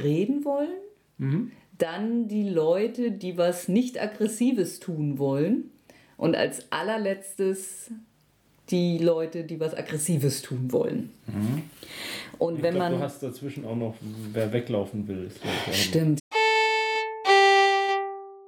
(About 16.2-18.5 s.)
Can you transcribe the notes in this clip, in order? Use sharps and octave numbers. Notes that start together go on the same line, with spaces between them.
A4
G4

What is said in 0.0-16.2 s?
reden wollen, dann die Leute, die was nicht Aggressives tun wollen. Und als allerletztes die Leute, die was Aggressives tun wollen. Und ich wenn glaub, man du hast dazwischen auch noch, wer weglaufen will. Ist. Stimmt,